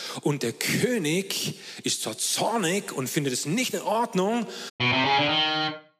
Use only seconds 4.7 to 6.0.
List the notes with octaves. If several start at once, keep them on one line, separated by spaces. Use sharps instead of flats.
B2
C3
C#3
D3
D#3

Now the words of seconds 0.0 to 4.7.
und der König ist zwar zornig und findet es nicht in Ordnung,